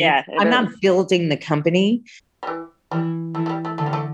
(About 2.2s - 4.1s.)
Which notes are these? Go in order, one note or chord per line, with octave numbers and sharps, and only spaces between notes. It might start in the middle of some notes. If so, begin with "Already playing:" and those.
G3
E3
E3 G3
E3 A3
A3
G3
A3
D3 A3
G3
A3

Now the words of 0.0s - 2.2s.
Yeah, I'm is. not building the company